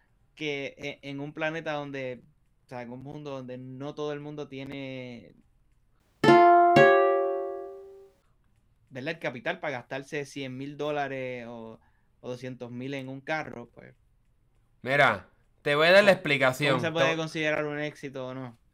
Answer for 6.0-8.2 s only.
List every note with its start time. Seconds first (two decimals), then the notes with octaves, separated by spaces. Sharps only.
6.24 F4 A4
6.76 G4 C#5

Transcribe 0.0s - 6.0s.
que e, en un planeta donde, o sea, en un mundo donde no todo el mundo tiene,